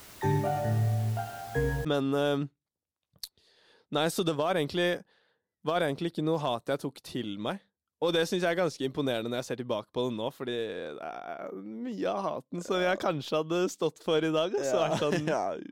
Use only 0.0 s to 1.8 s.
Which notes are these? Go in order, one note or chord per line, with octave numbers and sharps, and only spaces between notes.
G#2 D3 G4 A5 A#6
D5 F5 F#5
A2
F5 G5
B1 C#3 A#4 G#6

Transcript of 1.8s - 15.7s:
Men um, Nei, så det var egentlig Var egentlig ikke noe hat jeg tok til meg. Og det syns jeg er ganske imponerende når jeg ser tilbake på det nå, fordi det er mye av haten som jeg kanskje hadde stått for i dag. Så er sånn,